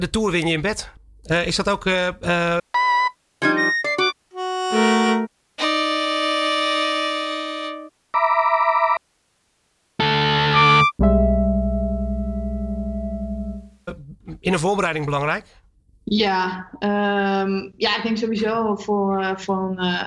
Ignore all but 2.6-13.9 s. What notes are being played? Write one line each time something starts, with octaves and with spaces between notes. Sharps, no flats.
B5
F3 G3 D#4 G#6
A#6
D5 C7
F#4 D6
F#4
A3 A#4
D#4 D5
E5 A#5 B5 D6
D2 A4
D6
B1 G3 G#3 E5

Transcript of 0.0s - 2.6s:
de Tour win je in bed. Uh, is dat ook uh,